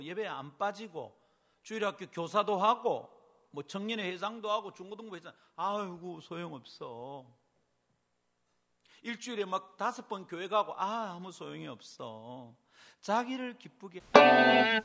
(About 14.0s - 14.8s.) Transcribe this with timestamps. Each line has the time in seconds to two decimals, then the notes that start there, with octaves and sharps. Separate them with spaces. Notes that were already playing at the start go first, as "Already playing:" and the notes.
14.15 C3 A3 B3 D4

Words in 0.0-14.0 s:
예배 안 빠지고 주일학교 교사도 하고 뭐 청년회 회장도 하고 중고등부 회장 아이고 소용없어. 일주일에 막 다섯 번 교회 가고 아 아무 소용이 없어. 자기를 기쁘게